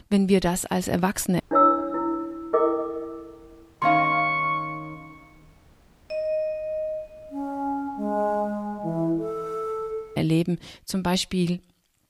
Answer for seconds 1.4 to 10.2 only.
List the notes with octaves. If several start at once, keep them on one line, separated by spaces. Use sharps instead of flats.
D4 E4 C#5 F#5 E6
E4
E4 A4 A#4 D#5 G5 D6
D#3 C#4 D#4 F5 C6 C#6
D#5
C#4
G#3
E3
A4